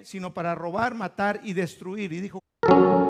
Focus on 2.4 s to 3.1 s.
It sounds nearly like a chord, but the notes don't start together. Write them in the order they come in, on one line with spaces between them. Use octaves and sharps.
A#4 A4 F#3 C#4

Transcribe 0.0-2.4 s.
sino para robar, matar y destruir. Y dijo